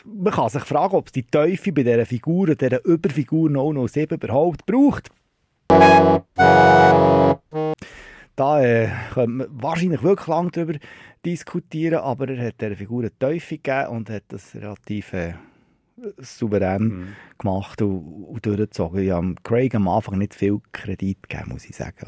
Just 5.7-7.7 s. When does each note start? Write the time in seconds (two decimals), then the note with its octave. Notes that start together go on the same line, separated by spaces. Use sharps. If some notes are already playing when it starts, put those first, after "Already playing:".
Already playing: F#2 E3
5.81 G#5
6.38 F#2 C#3 E3 F#5
7.54 D#3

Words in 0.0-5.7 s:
Man kann sich fragen, ob es die Teufel bei dieser Figur, dieser Überfigur 007 überhaupt braucht.